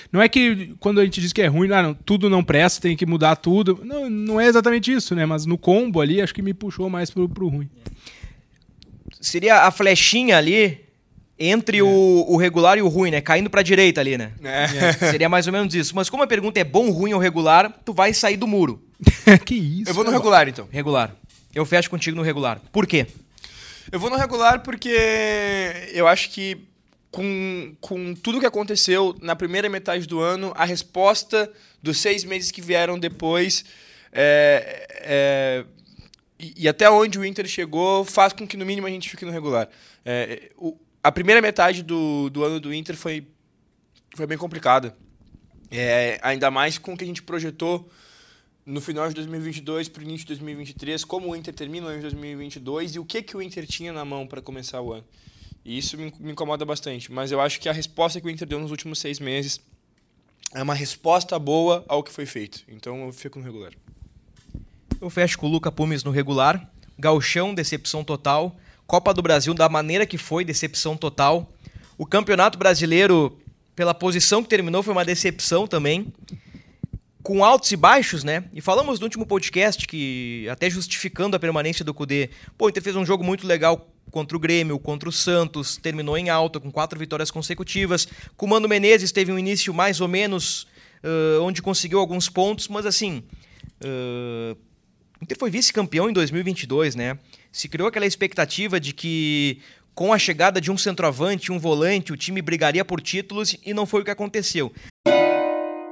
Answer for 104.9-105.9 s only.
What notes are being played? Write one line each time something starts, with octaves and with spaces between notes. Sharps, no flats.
D#4 F4 B4 D5 F#5 A5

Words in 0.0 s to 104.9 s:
Não é que quando a gente diz que é ruim, ah, não, tudo não presta, tem que mudar tudo. Não, não é exatamente isso, né? Mas no combo ali, acho que me puxou mais pro, pro ruim. Seria a flechinha ali entre o, o regular e o ruim, né? Caindo pra direita ali, né? É. Seria mais ou menos isso. Mas como a pergunta é bom, ruim ou regular, tu vai sair do muro. que isso? Eu vou no regular, então. Regular. Eu fecho contigo no regular. Por quê? Eu vou no regular porque eu acho que com, com tudo que aconteceu na primeira metade do ano, a resposta dos seis meses que vieram depois é, é, e, e até onde o Inter chegou faz com que no mínimo a gente fique no regular. É, o- a primeira metade do, do ano do Inter foi, foi bem complicada. É, ainda mais com o que a gente projetou no final de 2022 para o início de 2023, como o Inter termina o ano de 2022 e o que, que o Inter tinha na mão para começar o ano. E isso me, me incomoda bastante. Mas eu acho que a resposta que o Inter deu nos últimos seis meses é uma resposta boa ao que foi feito. Então eu fico no regular. Eu fecho com o Luca Pumes no regular. Gauchão, decepção total. Copa do Brasil, da maneira que foi, decepção total. O Campeonato Brasileiro, pela posição que terminou, foi uma decepção também. Com altos e baixos, né? E falamos no último podcast que, até justificando a permanência do Cudê, pô, o Inter fez um jogo muito legal contra o Grêmio, contra o Santos, terminou em alta, com quatro vitórias consecutivas. Com o Mano Menezes teve um início mais ou menos, ãh, onde conseguiu alguns pontos, mas assim. ãh, o Inter foi vice-campeão em 2022, né? Se criou aquela expectativa de que com a chegada de um centroavante, um volante, o time brigaria por títulos e não foi o que aconteceu.